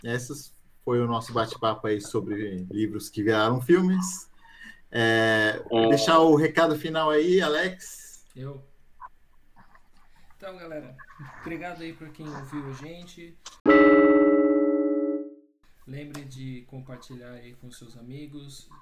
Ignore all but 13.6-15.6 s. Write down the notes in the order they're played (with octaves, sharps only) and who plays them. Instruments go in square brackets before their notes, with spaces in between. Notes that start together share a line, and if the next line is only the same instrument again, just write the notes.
[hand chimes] D4 D#4 G#4 C#5 E6 B6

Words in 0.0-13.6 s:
esses foi o nosso bate-papo aí sobre livros que viraram filmes. É, deixar o recado final aí, Alex. Eu. Então, galera, obrigado aí por quem ouviu a gente.